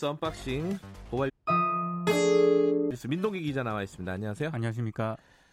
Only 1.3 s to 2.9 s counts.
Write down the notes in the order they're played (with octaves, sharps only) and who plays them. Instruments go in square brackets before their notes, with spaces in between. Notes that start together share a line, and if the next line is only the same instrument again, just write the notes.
[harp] F3 E5 D#6
[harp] A3 D4 [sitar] G#4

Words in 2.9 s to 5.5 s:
뉴스 민동기 기자 나와 있습니다. 안녕하세요. 안녕하십니까.